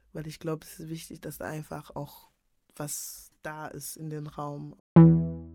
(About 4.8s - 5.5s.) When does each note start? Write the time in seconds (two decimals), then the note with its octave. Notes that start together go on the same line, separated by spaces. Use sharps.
4.96 E2 E3